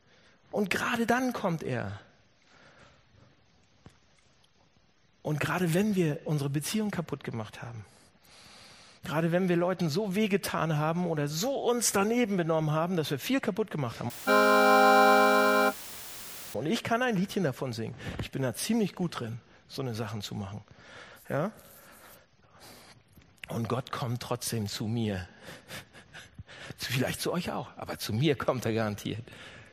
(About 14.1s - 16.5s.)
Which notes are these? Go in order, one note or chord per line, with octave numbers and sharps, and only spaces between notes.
G#3 C4 G5 F6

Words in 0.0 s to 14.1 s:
Und gerade dann kommt er. Und gerade wenn wir unsere Beziehung kaputt gemacht haben, gerade wenn wir Leuten so wehgetan haben oder so uns daneben benommen haben, dass wir viel kaputt gemacht haben.